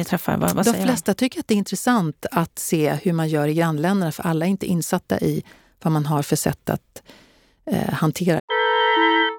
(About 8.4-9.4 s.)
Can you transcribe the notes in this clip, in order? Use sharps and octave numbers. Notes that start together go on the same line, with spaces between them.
A4 B4 A#5 B5 G6
E4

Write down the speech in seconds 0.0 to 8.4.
träffar, vad, vad De flesta de? tycker att det är intressant att se hur man gör i grannländerna, för alla är inte insatta i vad man har för sätt att eh, hantera